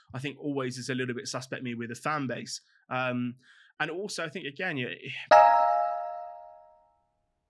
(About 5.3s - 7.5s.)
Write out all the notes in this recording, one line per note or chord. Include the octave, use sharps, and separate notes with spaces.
D#5 F5 G#5 A#5 E6